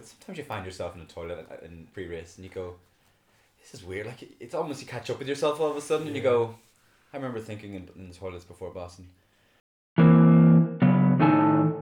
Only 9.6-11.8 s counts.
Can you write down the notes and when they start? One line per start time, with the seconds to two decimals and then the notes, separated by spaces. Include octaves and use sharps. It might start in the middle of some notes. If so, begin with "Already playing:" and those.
9.98 E3 A#3 C4
10.82 C#3 F#3 B3
11.20 A2 D#3 D#4 A4 G#5 A5